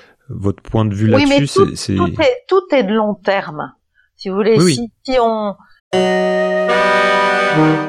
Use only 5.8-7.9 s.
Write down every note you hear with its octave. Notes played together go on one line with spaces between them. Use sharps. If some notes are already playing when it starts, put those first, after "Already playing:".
F#3 D#5
G3 B3
D#3